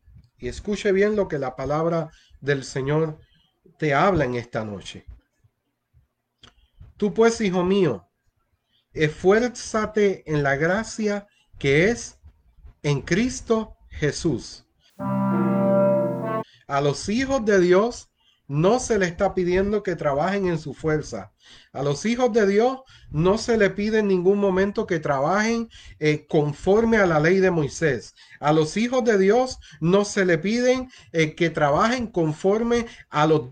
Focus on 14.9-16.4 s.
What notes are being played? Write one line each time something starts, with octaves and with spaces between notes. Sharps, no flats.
C3 G3
F3 A#3 E4
C3
F3 A#3 E4
A3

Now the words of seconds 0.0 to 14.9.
Y escuche bien lo que la palabra del Señor te habla en esta noche. Tú pues, hijo mío, esfuérzate en la gracia que es en Cristo Jesús.